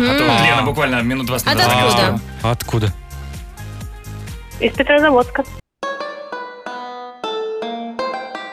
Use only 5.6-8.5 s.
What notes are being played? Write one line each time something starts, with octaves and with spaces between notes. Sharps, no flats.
C#5
D5
B4
B3
A4
A#3
C5
G5
G4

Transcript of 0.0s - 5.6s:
то вот Лена буквально минут 20 А ты назад откуда? Откуда? из Петрозаводска.